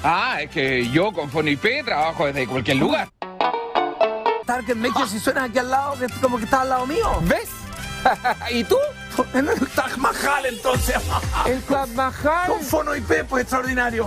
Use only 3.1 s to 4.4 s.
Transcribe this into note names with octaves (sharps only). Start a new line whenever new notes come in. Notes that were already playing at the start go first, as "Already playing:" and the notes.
F#3
E3 A#3 B3
A#4
D3 F4 F#5
A3 E5
A4 A#4